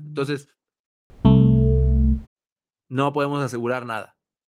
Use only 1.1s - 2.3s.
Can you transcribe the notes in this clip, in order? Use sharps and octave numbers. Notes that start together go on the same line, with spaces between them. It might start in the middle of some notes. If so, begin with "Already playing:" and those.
C2 A3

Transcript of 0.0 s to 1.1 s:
Entonces,